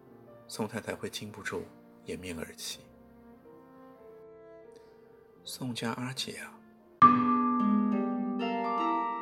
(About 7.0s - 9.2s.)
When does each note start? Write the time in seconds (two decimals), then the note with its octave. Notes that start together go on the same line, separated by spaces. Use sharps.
7.02 B3 D4 G#4 D6
7.59 G#3
7.92 G3
8.39 A4 A#4 F5
8.64 D6
8.78 E4 A#5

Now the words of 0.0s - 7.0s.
宋太太会禁不住掩面而泣。宋家阿姐啊，